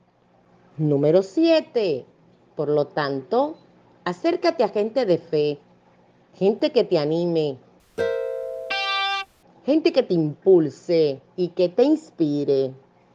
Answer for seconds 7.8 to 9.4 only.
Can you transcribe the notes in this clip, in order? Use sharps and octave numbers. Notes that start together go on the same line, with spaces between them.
A#4 C5 E5
G4